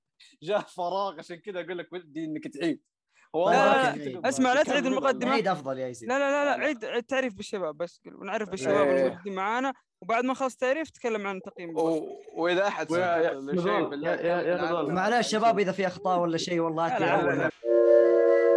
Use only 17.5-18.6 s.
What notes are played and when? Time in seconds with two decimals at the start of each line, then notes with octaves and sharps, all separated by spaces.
17.62 F4 A#4 C#5 D5
17.83 D5
18.04 E5
18.25 E5